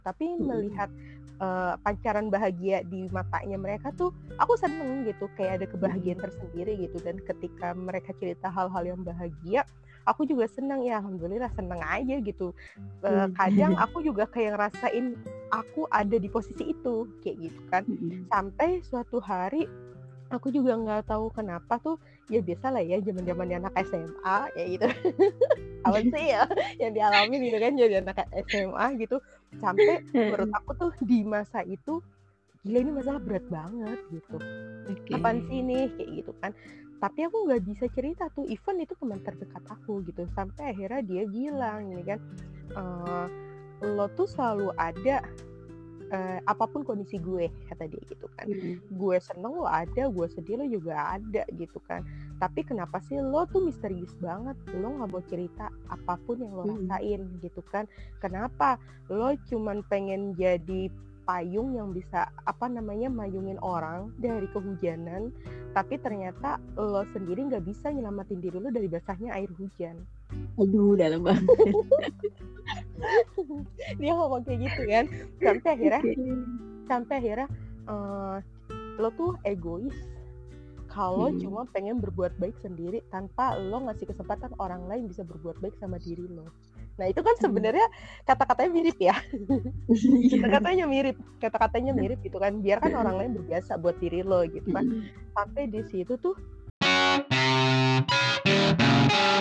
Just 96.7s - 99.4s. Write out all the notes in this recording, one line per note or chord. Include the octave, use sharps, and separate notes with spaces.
C#4 F#4
C3
C#5 B5
D#2 G3
A#2 C#3
G3 G#4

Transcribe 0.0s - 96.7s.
Tapi melihat uh, pancaran bahagia di matanya mereka tuh aku seneng gitu kayak ada kebahagiaan tersendiri gitu. Dan ketika mereka cerita hal-hal yang bahagia aku juga seneng ya alhamdulillah seneng aja gitu. Uh, kadang aku juga kayak ngerasain aku ada di posisi itu kayak gitu kan. Sampai suatu hari aku juga nggak tahu kenapa tuh ya biasa lah ya zaman zaman anak SMA ya gitu. Apa sih ya yang dialami gitu kan jadi anak SMA gitu. Sampai menurut aku tuh di masa itu gila ini masalah berat banget gitu. Okay. apaan sih ini kayak gitu kan. Tapi aku nggak bisa cerita tuh event itu teman terdekat aku gitu. Sampai akhirnya dia bilang ini kan e, lo tuh selalu ada uh, apa pun kondisi gue kata dia gitu kan mm. gue seneng lo ada gue sedih lo juga ada gitu kan tapi kenapa sih lo tuh misterius banget lo nggak mau cerita apa pun yang lo mm. rasain gitu kan kenapa lo cuman pengen jadi payung yang bisa apa namanya mayungin orang dari kehujanan tapi ternyata lo sendiri nggak bisa nyelamatin diri lo dari basahnya air hujan. Aduh dalam banget. Dia ngomong kayak gitu kan. Sampai akhirnya sampai akhirnya uh, lo tuh egois. Kalau hmm. cuma pengen berbuat baik sendiri tanpa lo ngasih kesempatan orang lain bisa berbuat baik sama diri lo nah itu kan sebenarnya kata-katanya mirip ya. Iya. kata-katanya mirip kata-katanya mirip gitu kan. Biarkan orang lain berbiasa buat diri lo gitu kan. Sampai di situ tuh